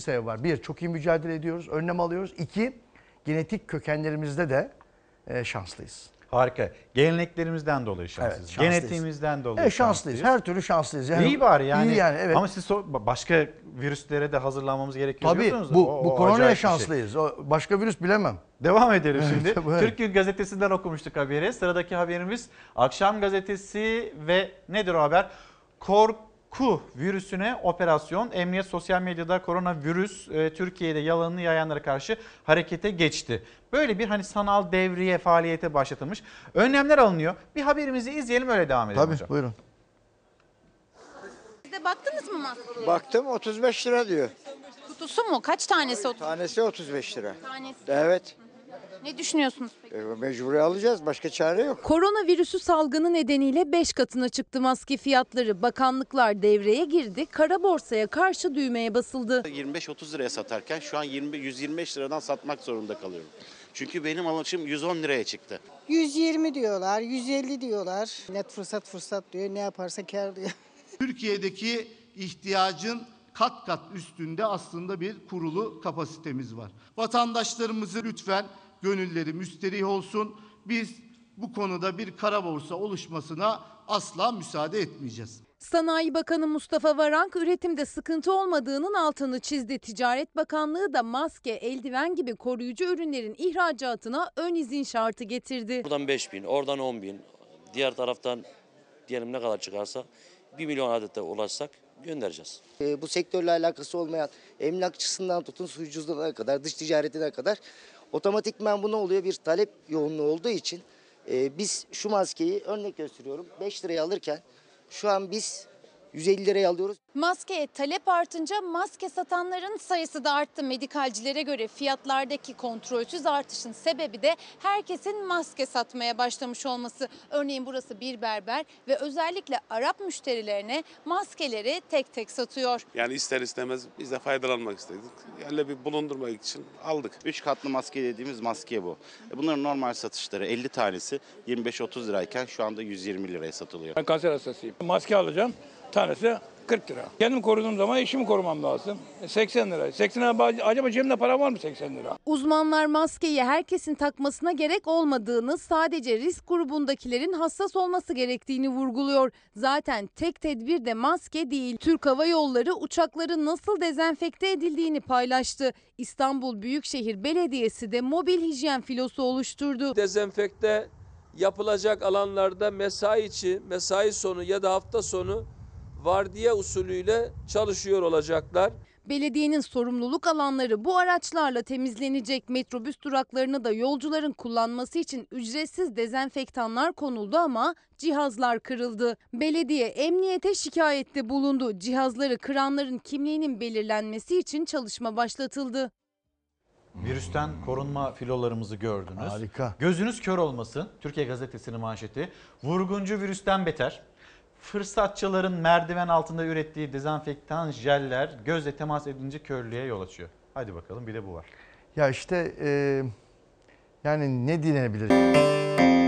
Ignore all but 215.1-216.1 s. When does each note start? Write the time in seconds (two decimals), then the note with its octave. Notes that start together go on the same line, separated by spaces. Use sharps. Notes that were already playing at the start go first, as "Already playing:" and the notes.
Already playing: F2 G3
215.34 D3
215.78 F2